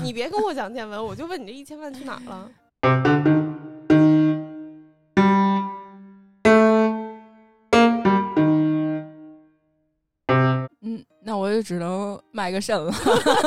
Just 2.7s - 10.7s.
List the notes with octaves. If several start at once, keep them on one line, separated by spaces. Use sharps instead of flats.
C3
D3
D#3
D#3
G3
A3
A#3
G3
D#3
C3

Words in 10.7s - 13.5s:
嗯，那我就只能卖个肾了